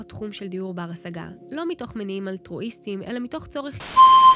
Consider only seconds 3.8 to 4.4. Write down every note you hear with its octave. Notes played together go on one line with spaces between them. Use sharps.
C6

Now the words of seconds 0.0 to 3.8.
התחום של דיור בר השגה. לא מתוך מניעים אלטרואיסטיים, אלא מתוך צורך